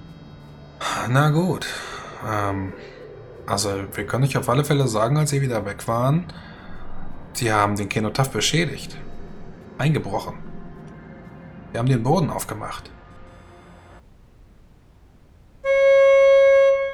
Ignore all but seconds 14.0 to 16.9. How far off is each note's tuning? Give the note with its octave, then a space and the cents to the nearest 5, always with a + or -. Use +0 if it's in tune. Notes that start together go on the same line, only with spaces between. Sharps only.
C#5 -25